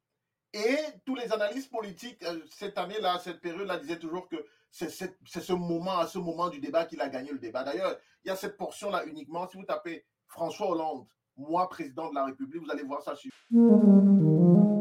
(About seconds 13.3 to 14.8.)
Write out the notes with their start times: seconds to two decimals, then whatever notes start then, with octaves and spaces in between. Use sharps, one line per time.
13.52 A#3
13.69 G#3
13.80 G#3
13.85 G3
14.03 G3
14.20 D#3
14.38 F3
14.55 G#3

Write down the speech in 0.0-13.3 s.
Et tous les analystes politiques, euh, cette année-là, cette période-là, disaient toujours que c'est ce moment, à ce moment du débat qu'il a gagné le débat. D'ailleurs, il y a cette portion-là uniquement. Si vous tapez François Hollande, moi, président de la République, vous allez voir ça sur